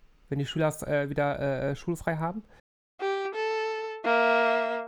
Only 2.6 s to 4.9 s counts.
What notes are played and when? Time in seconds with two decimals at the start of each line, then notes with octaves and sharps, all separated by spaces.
3.01 G4
3.35 A4
4.05 A#3 E5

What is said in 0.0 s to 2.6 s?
wenn die Schüler äh, wieder äh, schulfrei haben,